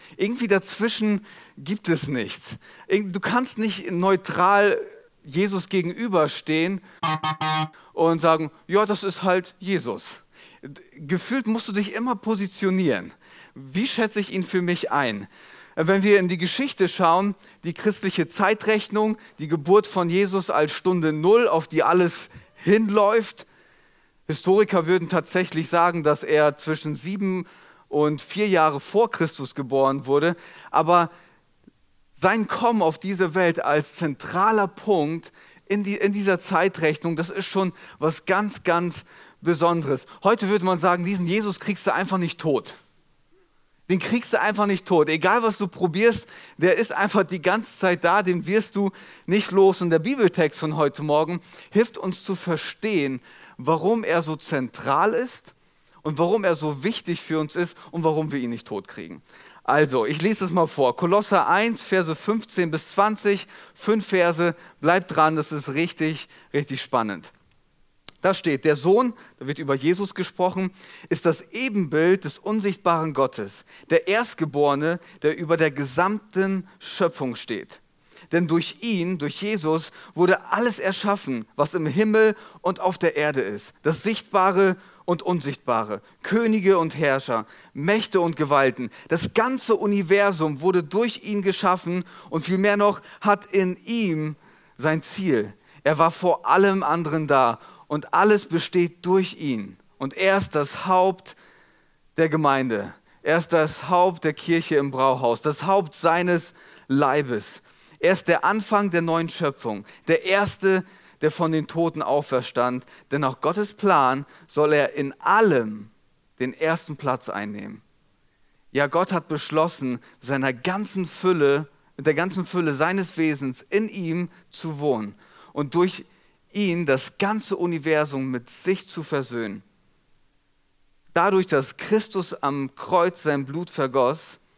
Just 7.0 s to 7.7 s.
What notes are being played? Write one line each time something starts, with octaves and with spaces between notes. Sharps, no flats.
E3
D#3
D#3
D#3